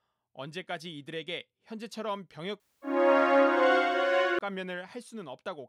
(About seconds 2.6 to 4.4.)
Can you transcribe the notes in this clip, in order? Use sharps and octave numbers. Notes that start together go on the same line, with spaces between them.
C#4 D#4 F4 C#5
F#4 C5 F5 F#5 C#6
F4 F#4 C#5 F#5